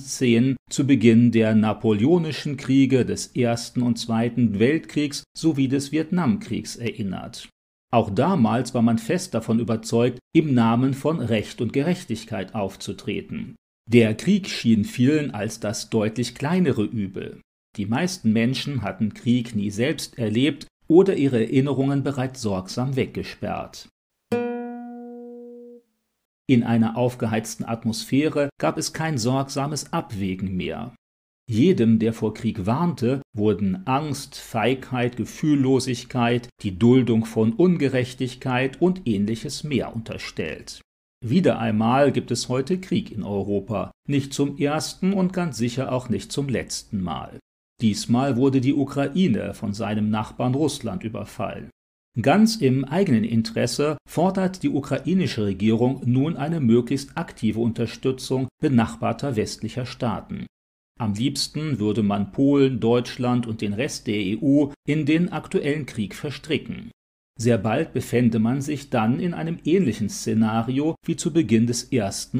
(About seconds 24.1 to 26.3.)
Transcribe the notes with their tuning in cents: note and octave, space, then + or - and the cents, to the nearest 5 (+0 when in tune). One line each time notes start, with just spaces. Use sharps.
B3 -45